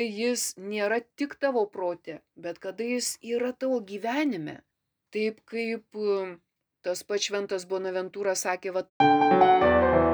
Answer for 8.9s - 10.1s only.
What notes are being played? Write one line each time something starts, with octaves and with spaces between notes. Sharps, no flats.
D3 G5
G5
F#3
F#5
E2 D5
C5
E3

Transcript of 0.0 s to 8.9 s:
jis nėra tik tavo protė, bet kada jis yra tavo gyvenime. Taip kaip e, tas pats šventas Bonaventūras sakė, va